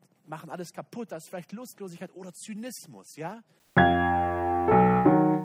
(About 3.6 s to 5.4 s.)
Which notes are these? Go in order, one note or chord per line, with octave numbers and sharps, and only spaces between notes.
F2 F5 G#6
B1 A4
D#3 F#3